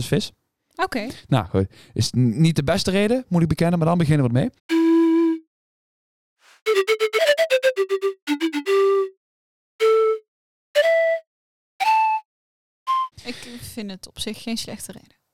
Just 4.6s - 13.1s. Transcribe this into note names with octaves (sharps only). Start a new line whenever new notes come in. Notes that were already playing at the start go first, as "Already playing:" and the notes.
E4
A4
G4
A4
A4
A4
E5
D5
E5
C5
C5
G4
G4
G4
D4
E4
D4
G4
A4
D5
E5
G5
A5
C6